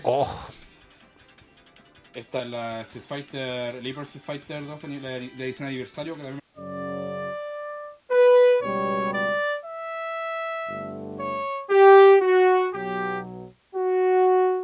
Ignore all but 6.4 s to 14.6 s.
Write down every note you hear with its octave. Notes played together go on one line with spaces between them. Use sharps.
F#2 C#3 F#3 D5
B4
C#2 B2 G3 C#5
D5
E5
G1 G2 D3 A3
C#5
G4
F#4
B1 B2 F#3 G4
F#4